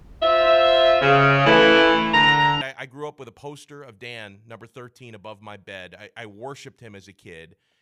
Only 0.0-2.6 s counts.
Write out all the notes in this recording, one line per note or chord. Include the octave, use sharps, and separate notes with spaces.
F4 C5 E5
C#3
E3 A3
D3 A#5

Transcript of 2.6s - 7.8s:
I, I, grew up with a poster of Dan, number 13, above my bed. I, I worshiped him as a kid.